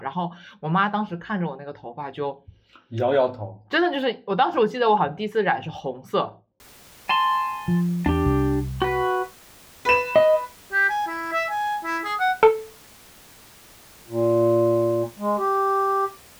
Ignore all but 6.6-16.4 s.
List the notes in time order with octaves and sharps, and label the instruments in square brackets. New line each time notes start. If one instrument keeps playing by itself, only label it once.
[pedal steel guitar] G#5 A5 C6
[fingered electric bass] F3
[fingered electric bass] E2 [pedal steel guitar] D4 G4
[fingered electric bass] C2
[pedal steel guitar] F#4 B4
[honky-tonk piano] B4 E7
[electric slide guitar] D#5
[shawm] G4
G#5
E4
E5
G#5
E4
G#4
F#5
[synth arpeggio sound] A4
[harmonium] A#2
G#3
G4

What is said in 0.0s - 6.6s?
然后我妈当时看着我那个头发就，摇摇头。真的就是，我当时我记得我好像第一次染是红色。